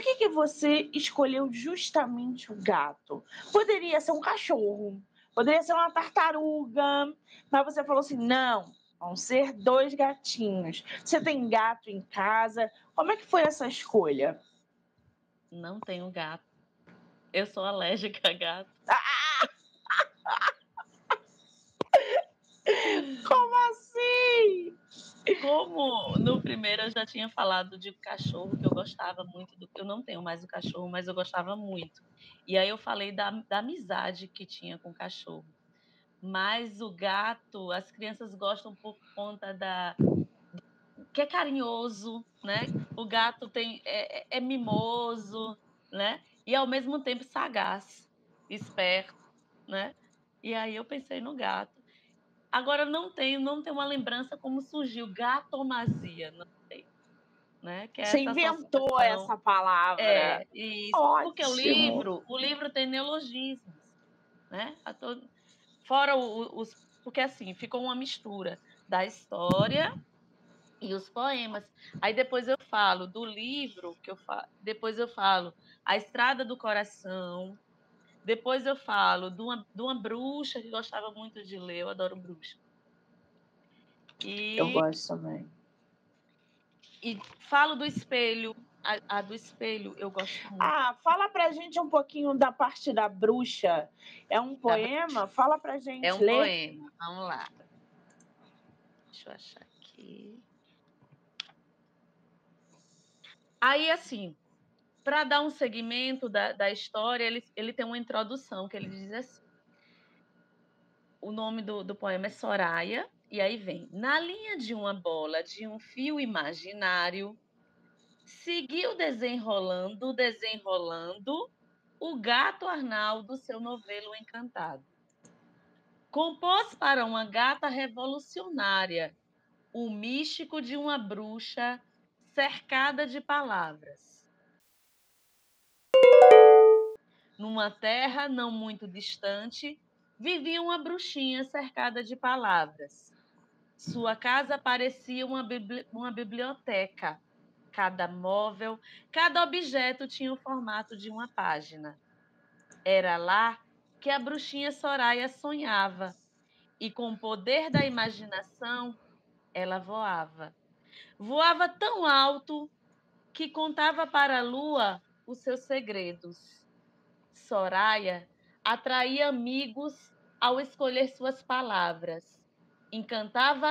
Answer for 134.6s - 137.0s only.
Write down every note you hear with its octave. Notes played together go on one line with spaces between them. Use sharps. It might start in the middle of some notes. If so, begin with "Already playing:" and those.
C5
B4
D5
F#5
A4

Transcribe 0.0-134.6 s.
que, que você escolheu justamente o gato? Poderia ser um cachorro, poderia ser uma tartaruga, mas você falou assim: não, vão ser dois gatinhos. Você tem gato em casa? Como é que foi essa escolha? Não tenho gato. Eu sou alérgica a gato. Como assim? Como no primeiro eu já tinha falado de cachorro, que eu gostava muito do. Eu não tenho mais o cachorro, mas eu gostava muito. E aí eu falei da, da amizade que tinha com o cachorro. Mas o gato, as crianças gostam por conta da. que é carinhoso, né? O gato tem é, é, é mimoso, né? E ao mesmo tempo sagaz, esperto, né? E aí eu pensei no gato. Agora não tenho, não tenho uma lembrança como surgiu gatomazia, não sei. Né? Que é Você inventou essa palavra. É, isso. Ótimo. Porque o livro, o livro tem neologismos, né? Todo... Fora os, porque assim, ficou uma mistura da história e os poemas. Aí depois eu falo do livro que eu falo, depois eu falo A Estrada do Coração, depois eu falo de uma, de uma bruxa que gostava muito de ler, eu adoro bruxa. E, eu gosto também. E falo do espelho, a, a, do espelho eu gosto muito. Ah, fala pra gente um pouquinho da parte da bruxa. É um poema? Fala pra gente. É um ler. poema, vamos lá. Deixa eu achar aqui. Aí, assim, para dar um segmento da, da história, ele, ele tem uma introdução que ele diz assim. O nome do, do poema é Soraya, e aí vem: Na linha de uma bola de um fio imaginário, seguiu desenrolando, desenrolando o gato Arnaldo, seu novelo encantado. Compôs para uma gata revolucionária o místico de uma bruxa cercada de palavras